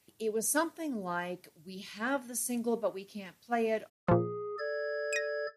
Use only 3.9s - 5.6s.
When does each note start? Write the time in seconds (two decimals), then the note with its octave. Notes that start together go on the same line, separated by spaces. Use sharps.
4.08 A#2 F3 G#4
4.59 A4 D5 G#6
5.13 A#6 D#7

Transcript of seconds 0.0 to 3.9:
It was something like, We have the single, but we can't play it,